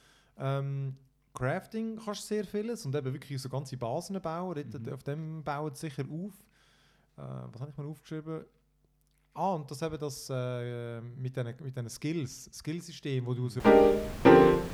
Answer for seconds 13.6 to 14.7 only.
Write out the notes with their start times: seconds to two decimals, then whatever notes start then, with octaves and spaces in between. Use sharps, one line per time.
13.64 G#3 D4 G4 A#4
14.25 D3 F3 C4 G4 A#4